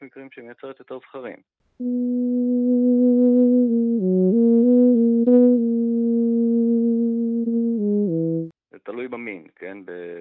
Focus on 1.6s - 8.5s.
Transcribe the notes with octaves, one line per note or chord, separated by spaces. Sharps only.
B3
A#3
F#3
A#3
B3
A#3
B3
A#3
A#3
G#3
E3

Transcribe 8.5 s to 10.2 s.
זה תלוי במין, כן?